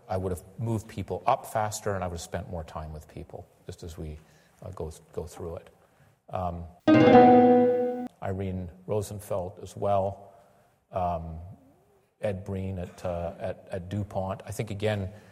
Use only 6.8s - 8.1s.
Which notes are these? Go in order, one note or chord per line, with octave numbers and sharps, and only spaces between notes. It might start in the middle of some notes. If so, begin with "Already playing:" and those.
D#4
C3
E3
C4
B3